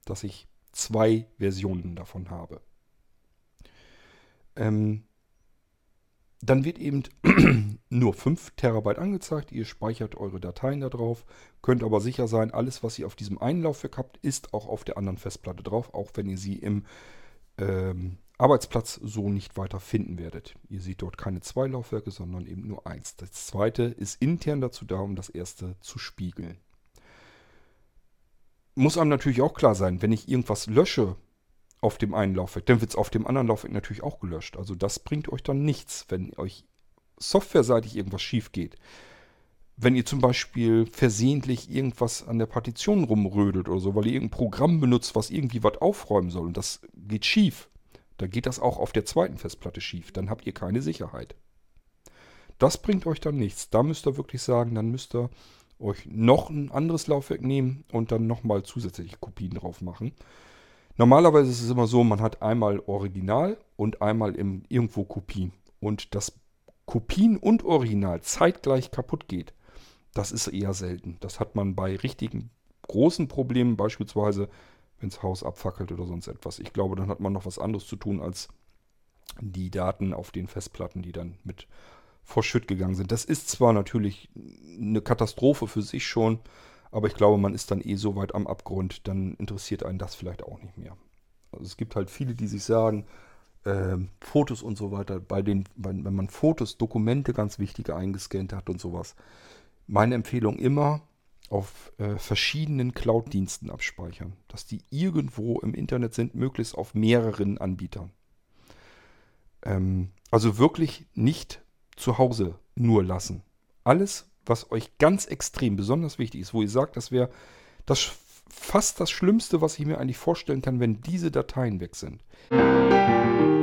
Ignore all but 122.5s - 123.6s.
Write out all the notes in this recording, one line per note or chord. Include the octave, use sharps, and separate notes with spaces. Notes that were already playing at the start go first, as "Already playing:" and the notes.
Already playing: C3 A#3 G4
C2
A#3
G3 G4
A#2
A#2
D#3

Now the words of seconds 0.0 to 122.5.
dass ich zwei Versionen davon habe. Ähm, dann wird eben nur 5 Terabyte angezeigt. Ihr speichert eure Dateien da drauf. Könnt aber sicher sein, alles, was ihr auf diesem einen Laufwerk habt, ist auch auf der anderen Festplatte drauf, auch wenn ihr sie im ähm, Arbeitsplatz so nicht weiter finden werdet. Ihr seht dort keine zwei Laufwerke, sondern eben nur eins. Das zweite ist intern dazu da, um das erste zu spiegeln. Muss einem natürlich auch klar sein, wenn ich irgendwas lösche auf dem einen Laufwerk, dann wird es auf dem anderen Laufwerk natürlich auch gelöscht. Also das bringt euch dann nichts, wenn euch softwareseitig irgendwas schief geht. Wenn ihr zum Beispiel versehentlich irgendwas an der Partition rumrödelt oder so, weil ihr irgendein Programm benutzt, was irgendwie was aufräumen soll und das geht schief, dann geht das auch auf der zweiten Festplatte schief. Dann habt ihr keine Sicherheit. Das bringt euch dann nichts. Da müsst ihr wirklich sagen, dann müsst ihr euch noch ein anderes Laufwerk nehmen und dann nochmal zusätzliche Kopien drauf machen. Normalerweise ist es immer so, man hat einmal Original und einmal im, irgendwo Kopien. Und dass Kopien und Original zeitgleich kaputt geht, das ist eher selten. Das hat man bei richtigen großen Problemen, beispielsweise wenn das Haus abfackelt oder sonst etwas. Ich glaube, dann hat man noch was anderes zu tun als die Daten auf den Festplatten, die dann mit vor Schütt gegangen sind. Das ist zwar natürlich eine Katastrophe für sich schon, aber ich glaube, man ist dann eh so weit am Abgrund, dann interessiert einen das vielleicht auch nicht mehr. Also es gibt halt viele, die sich sagen, äh, Fotos und so weiter, bei den, wenn man Fotos, Dokumente ganz wichtige eingescannt hat und sowas. Meine Empfehlung immer auf äh, verschiedenen Cloud-Diensten abspeichern, dass die irgendwo im Internet sind, möglichst auf mehreren Anbietern. Ähm, also wirklich nicht zu Hause nur lassen. Alles, was euch ganz extrem besonders wichtig ist, wo ihr sagt, das wäre das fast das Schlimmste, was ich mir eigentlich vorstellen kann, wenn diese Dateien weg sind.